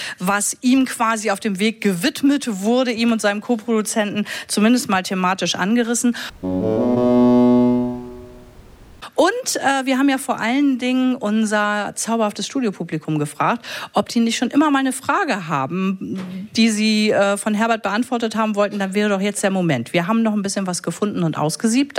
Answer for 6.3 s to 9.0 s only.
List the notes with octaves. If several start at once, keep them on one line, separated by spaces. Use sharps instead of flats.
F#2
A2
B2
B2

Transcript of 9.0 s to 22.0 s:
Und äh, wir haben ja vor allen Dingen unser zauberhaftes Studiopublikum gefragt, ob die nicht schon immer mal eine Frage haben, die sie äh, von Herbert beantwortet haben wollten, dann wäre doch jetzt der Moment. Wir haben noch ein bisschen was gefunden und ausgesiebt.